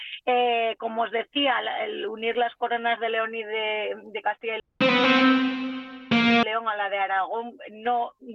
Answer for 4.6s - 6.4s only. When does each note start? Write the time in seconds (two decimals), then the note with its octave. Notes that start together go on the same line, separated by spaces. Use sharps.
4.82 C4
4.88 B3
5.04 C4
6.12 A#3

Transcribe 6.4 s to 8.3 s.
León a la de Aragón no